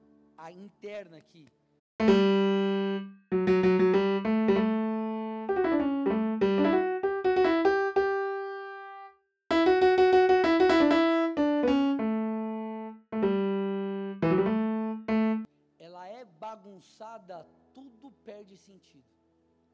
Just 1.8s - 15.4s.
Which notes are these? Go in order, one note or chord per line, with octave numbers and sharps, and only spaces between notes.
A3
G3
F#3
F#3
F#3
F#3
G3
A3
G3
A3
G4
F#4
E4
D4
C#4
G3
A3
G3
D4
E4
F#4
G4
F#4
F#4
E4
G4
G4
E4
F#4
F#4
F#4
F#4
F#4
E4
F#4
E4
D4
E4
D4
B3
C#4
A3
A3
G3
E3
F#3
G3
A3
A3